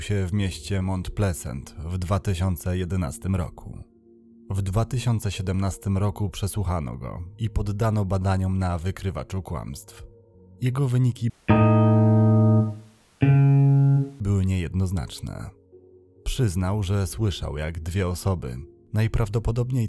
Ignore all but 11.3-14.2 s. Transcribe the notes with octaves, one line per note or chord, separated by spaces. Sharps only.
A2 D#4
C#3